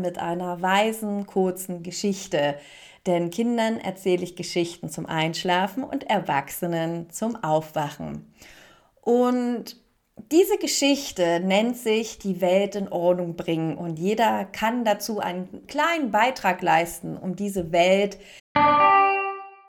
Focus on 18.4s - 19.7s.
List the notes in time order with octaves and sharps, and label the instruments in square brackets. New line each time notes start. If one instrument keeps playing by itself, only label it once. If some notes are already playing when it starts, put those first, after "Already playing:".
[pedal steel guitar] D4
D4
G4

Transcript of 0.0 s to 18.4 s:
mit einer weisen, kurzen Geschichte. Denn Kindern erzähle ich Geschichten zum Einschlafen und Erwachsenen zum Aufwachen. Und diese Geschichte nennt sich die Welt in Ordnung bringen und jeder kann dazu einen kleinen Beitrag leisten, um diese Welt